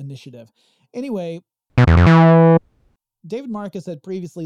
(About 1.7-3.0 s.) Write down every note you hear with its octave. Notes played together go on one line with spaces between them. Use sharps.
B2
E2
F2
E3